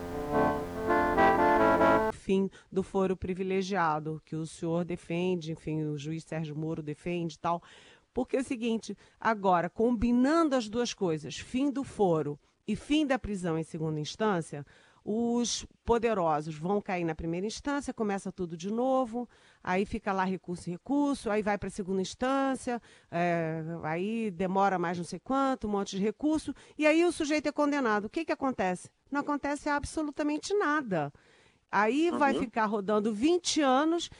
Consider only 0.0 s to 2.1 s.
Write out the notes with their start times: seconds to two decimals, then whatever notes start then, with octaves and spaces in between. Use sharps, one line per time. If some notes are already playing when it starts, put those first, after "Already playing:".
Already playing: F2
0.11 D3
0.32 F2 A3
0.53 F2
0.75 A3
0.88 D4 F4
0.95 F2
1.16 A3 E4 G4
1.37 A3 D4 F4
1.58 F2 C#4 E4
1.79 A3 C#4 E4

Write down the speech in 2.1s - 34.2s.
fim do foro privilegiado, que o senhor defende, enfim, o juiz Sérgio Moro defende e tal. Porque é o seguinte, agora, combinando as duas coisas, fim do foro e fim da prisão em segunda instância, os poderosos vão cair na primeira instância, começa tudo de novo, aí fica lá recurso e recurso, aí vai para a segunda instância, é, aí demora mais não sei quanto, um monte de recurso, e aí o sujeito é condenado. O que, que acontece? Não acontece absolutamente nada. Aí uhum. vai ficar rodando 20 anos